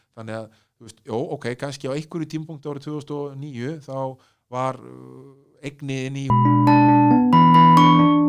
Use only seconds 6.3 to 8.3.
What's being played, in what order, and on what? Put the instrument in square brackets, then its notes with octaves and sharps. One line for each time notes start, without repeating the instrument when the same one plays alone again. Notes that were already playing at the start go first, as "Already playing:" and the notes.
Already playing: [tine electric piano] B2 G#3 [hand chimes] B5
[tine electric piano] D4
[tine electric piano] D4 [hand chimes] A5
[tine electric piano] D4
B3
[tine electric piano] E3 [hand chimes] B5
[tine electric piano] E3 [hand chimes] B5
[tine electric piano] D4 [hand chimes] C#6
[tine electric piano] D4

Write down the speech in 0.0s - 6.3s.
þannig að, þú veist, jó, ok, kannski á einhverju tímpunkti árið 2009 þá var uh, eignin í